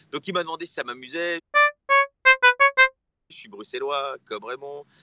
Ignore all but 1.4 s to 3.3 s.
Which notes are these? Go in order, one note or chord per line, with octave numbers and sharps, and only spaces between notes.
D5
C#5
C5
B4
C#5
C5